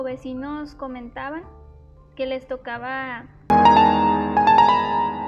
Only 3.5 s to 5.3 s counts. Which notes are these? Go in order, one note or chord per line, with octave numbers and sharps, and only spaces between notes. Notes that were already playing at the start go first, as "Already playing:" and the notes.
Already playing: E2 D#3 G#3 G#5
A#5
A5
G#5
A5
A#5
B5